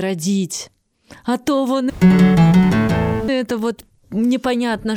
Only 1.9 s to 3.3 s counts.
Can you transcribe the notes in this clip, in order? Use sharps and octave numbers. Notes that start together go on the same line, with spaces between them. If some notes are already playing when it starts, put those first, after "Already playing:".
F#3
D3
F#3
D2 E3
F#3
D3
A2 A3
E2 A2 A3